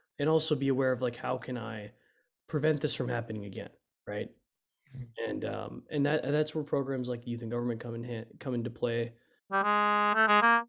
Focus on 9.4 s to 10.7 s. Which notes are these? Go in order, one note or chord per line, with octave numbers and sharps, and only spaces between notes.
G3
G#3
A3
G#3
A#3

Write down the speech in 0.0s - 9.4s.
And also be aware of like how can I prevent this from happening again, right? Mm-hmm. And um and that that's where programs like the youth and government come in come into play.